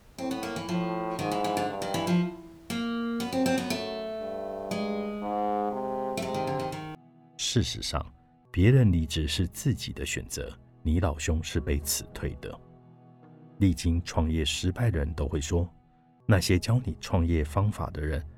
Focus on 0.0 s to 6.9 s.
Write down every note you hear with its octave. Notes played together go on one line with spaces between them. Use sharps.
A2 C4
B3
A#3
E3
A2 F3
G#2 D#3
E3
E3
D3
G2
D#3
E3
F3
A#3
F#2 B3
C4
C4
B3
A3
G2
G#3
G#2
C3
A3
C3 G#3
D#3
D3
D#3
D#3